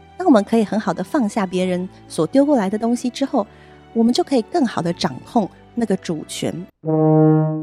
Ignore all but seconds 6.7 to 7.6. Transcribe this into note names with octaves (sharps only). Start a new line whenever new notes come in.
D#3